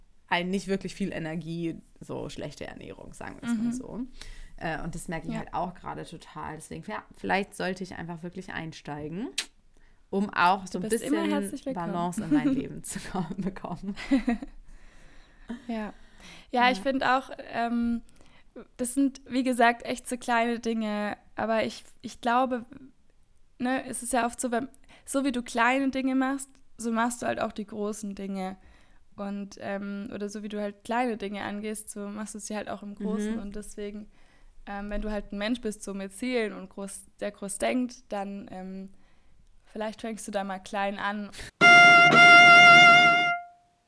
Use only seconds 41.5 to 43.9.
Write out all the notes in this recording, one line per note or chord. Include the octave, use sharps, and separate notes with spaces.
F5
F5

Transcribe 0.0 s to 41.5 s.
ein nicht wirklich viel Energie, so schlechte Ernährung, sagen wir es mhm. mal so. Äh, und das merke ich ja. halt auch gerade total. Deswegen, ja, vielleicht sollte ich einfach wirklich einsteigen, um auch so ein bisschen Balance in mein Leben zu bekommen. ja. Ja, ich finde auch, ähm, das sind, wie gesagt, echt so kleine Dinge, aber ich, ich glaube, ne, es ist ja oft so, wenn, so wie du kleine Dinge machst, so machst du halt auch die großen Dinge. Und ähm, oder so wie du halt kleine Dinge angehst, so machst du sie halt auch im Großen. Mhm. Und deswegen, ähm, wenn du halt ein Mensch bist, so mit Zielen und groß, der groß denkt, dann ähm, vielleicht fängst du da mal klein an